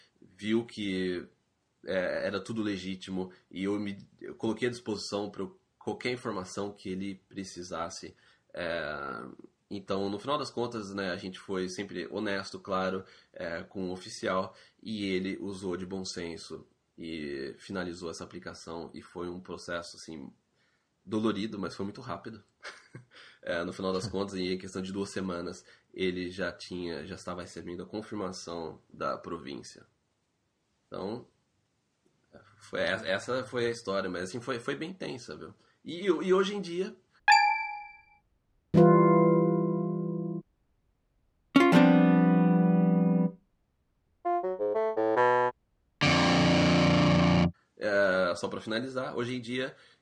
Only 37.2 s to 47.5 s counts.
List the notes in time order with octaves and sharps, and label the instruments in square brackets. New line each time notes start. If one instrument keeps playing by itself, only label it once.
[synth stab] G#5 A5 D7
[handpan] E3 G3 E4 F4 B4
[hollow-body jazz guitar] C#4 F4
F3 G3 G#3 B3 C4 D4
[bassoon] F4
F#3
G#2
A3
A2
B2
[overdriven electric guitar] F2 D3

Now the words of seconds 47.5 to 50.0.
é, só para finalizar, hoje em dia